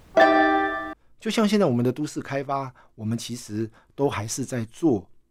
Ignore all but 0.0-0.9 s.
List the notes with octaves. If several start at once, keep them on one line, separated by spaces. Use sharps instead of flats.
D#4 G4 E5 G5 A6